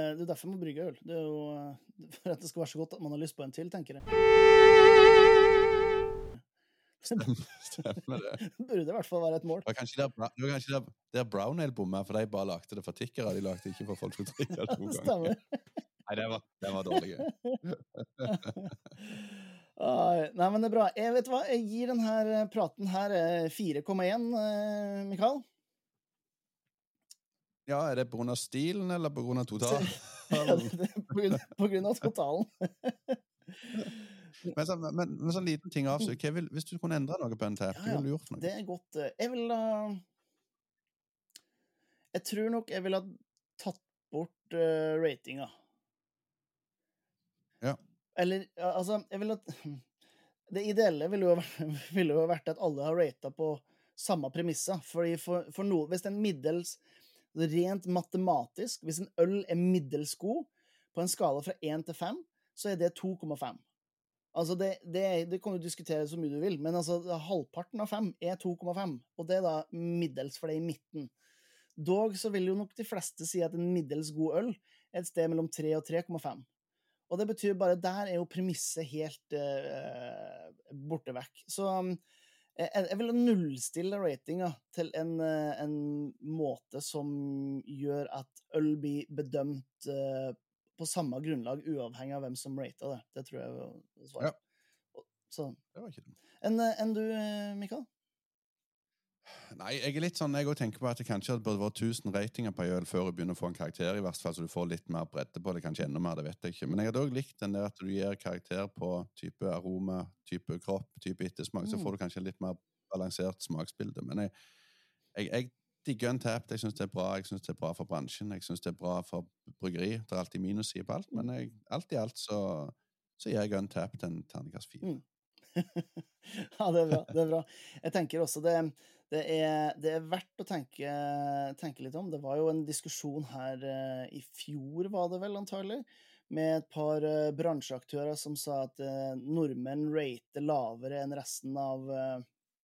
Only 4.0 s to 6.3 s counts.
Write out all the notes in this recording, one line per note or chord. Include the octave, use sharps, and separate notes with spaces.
G4 A4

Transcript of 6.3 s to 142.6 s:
jeg. Stemmer, det. Burde i hvert fall være et mål. Det var kanskje der, det var kanskje der, der Brown Ale bomma, for de bare lagde det for tikkere. De lagde ikke for folk som drikker det to ganger. Nei, den var, den var dårlig. Nei, men det er bra. Jeg vet hva, jeg gir denne praten her 4,1, eh, Mikael. Ja, er det pga. stilen eller pga. totalen? på grunn av totalen. Men, så, men, men sånn liten ting avslutt. Hvis du kunne endre noe på en ja, hva ville du gjort noe? Det er godt. Eh, jeg ville uh, Jeg tror nok jeg ville ha tatt bort uh, ratinga. Ja. Eller altså, jeg vil at Det ideelle ville jo, ville jo vært at alle har rata på samme premisser. Fordi for, for noe, hvis en middels Rent matematisk, hvis en øl er middels god, på en skala fra 1 til 5, så er det 2,5. Altså, det, det, det, kan du diskutere så mye du vil, men altså, halvparten av fem er 2,5, og det er da middels, for det i midten. Dog så vil jo nok de fleste si at en middels god øl er et sted mellom 3 og 3,5. Og det betyr bare Der er jo premisset helt uh, borte vekk. Så um, jeg, vil nullstille ratinga til en, uh, en, måte som gjør at øl blir bedømt uh, på samme grunnlag, uavhengig av hvem som rata det. Det tror jeg var svaret. Ja. Så. Det var ikke det. Enn en du, Mikael? Nei, jeg er litt sånn, jeg tenker på at det kanskje burde vært 1000 ratinger på øl før du begynner å få en karakter, i hvert fall, så du får litt mer bredde på det. Kanskje enda mer, det vet jeg ikke. Men jeg hadde òg likt den der at du gir karakter på type aroma, type kropp, type ettersmak. Mm. Så får du kanskje litt mer balansert smaksbilde. Men jeg, jeg, jeg digger Untapped. Jeg syns det er bra Jeg synes det er bra for bransjen. Jeg syns det er bra for bryggeri. Det er alltid minussider på alt, men jeg, alt i alt så, så gir jeg Untapped en terningkast fire. Mm. ja, det er bra. Det er bra. Jeg tenker også det, det, er, det er, verdt å tenke, tenke, litt om. Det var jo en diskusjon her uh, i fjor, var det vel antagelig, med et par uh, bransjeaktører som sa at uh, nordmenn rater lavere enn resten av,